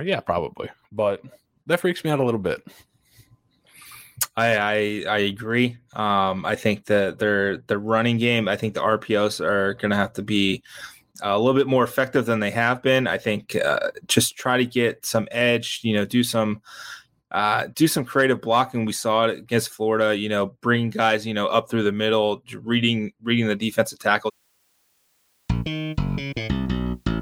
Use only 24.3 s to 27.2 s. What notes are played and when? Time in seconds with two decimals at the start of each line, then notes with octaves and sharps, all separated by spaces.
25.49 A#1
25.66 D#3
25.97 F#1
26.17 C#3
26.36 A2
26.49 C2
26.69 B1
27.06 A1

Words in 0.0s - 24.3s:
Yeah, probably, but that freaks me out a little bit. I, I I agree. Um, I think that their the running game. I think the RPOs are going to have to be a little bit more effective than they have been. I think uh, just try to get some edge. You know, do some uh, do some creative blocking. We saw it against Florida. You know, bring guys you know up through the middle, reading reading the defensive tackle,